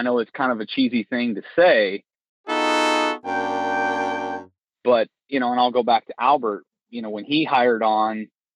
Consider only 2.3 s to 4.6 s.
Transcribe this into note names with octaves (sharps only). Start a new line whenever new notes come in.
B3 D#4 F4 F#4 G#4 A4
F#2 A#3 D4 G5